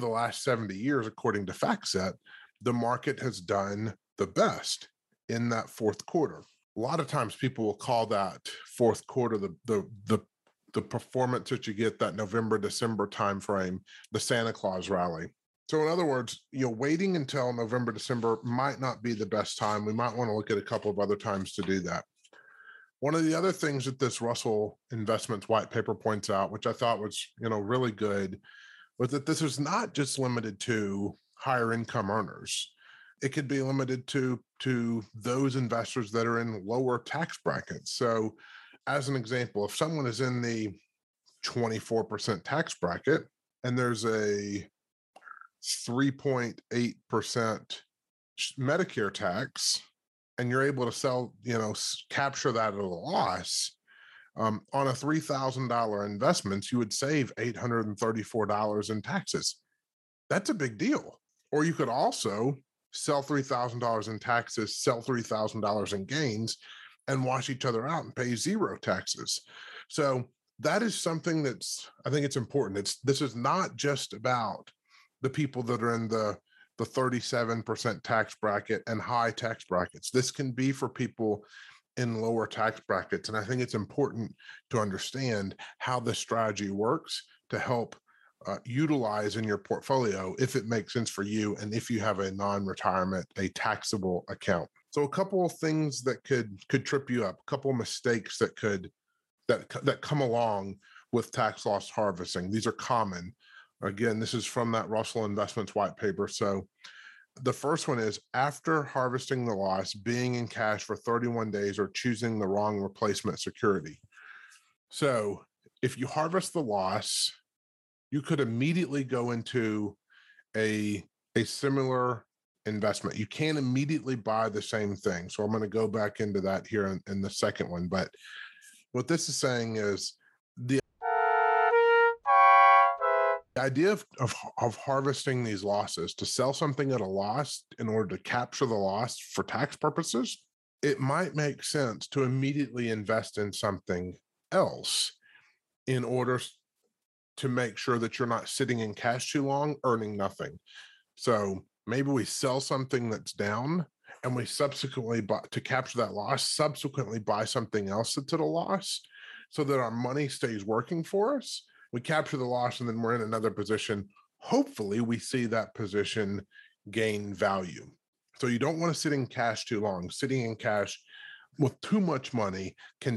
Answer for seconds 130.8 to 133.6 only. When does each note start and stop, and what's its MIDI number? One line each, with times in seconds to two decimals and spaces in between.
131.04 131.70 69
131.04 131.70 70
131.04 131.70 77
131.04 131.70 78
131.04 131.70 81
131.71 132.10 70
132.27 132.94 73
132.27 132.94 77
132.27 132.94 79
132.27 132.94 83
132.27 132.94 85
133.01 133.34 68
133.01 133.34 71
133.01 133.34 72
133.01 133.34 76